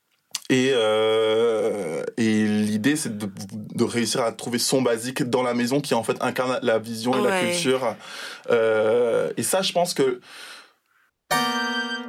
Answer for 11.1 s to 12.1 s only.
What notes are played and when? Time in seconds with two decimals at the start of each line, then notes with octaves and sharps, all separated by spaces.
11.31 A#3 B3 D5 F#5 A#5 G6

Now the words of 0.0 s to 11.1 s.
Et, euh, et l'idée, c'est de, de réussir à trouver son basique dans la maison qui en fait incarne la vision et la culture. Euh, et ça, je pense que